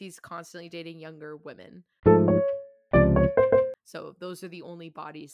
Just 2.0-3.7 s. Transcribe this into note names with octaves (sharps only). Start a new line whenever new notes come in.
G#2 F3 A3 A4
C#5
C#2 C3 F3 D5
C#5
C5
C5